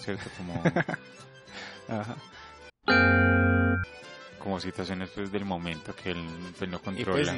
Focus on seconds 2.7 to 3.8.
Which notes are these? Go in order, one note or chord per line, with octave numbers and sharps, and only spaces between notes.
F#2 A#3 C4 G#4 F6 G6 D7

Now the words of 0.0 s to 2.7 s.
¿cierto? Como, Ajá.